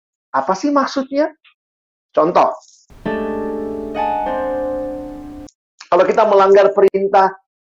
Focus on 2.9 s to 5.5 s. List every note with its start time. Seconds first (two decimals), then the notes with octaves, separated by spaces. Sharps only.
3.05 G#3 A3 C#4 D4 G4 A4
3.94 D#5 F#5 G#5 A5
4.26 C4 D4 C5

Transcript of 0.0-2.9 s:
Apa sih maksudnya? Contoh,